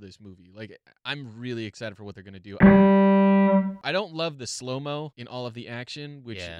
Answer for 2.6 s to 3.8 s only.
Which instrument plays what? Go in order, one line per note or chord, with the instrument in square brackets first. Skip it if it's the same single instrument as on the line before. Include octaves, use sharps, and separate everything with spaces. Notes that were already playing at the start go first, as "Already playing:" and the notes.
[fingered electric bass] G3